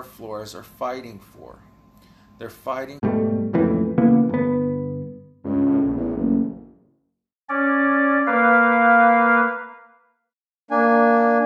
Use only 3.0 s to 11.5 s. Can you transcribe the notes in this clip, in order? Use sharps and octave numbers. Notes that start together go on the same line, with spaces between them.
G#2 B2 G3 A3
F#1 F2 A2 E3
C#3 E3 A#3 B3
G1 B3
C#2 G2
A2
A#1
A1 E2
F#1
C#4 D5
A#3 B4 F5
A#3 D4 G#5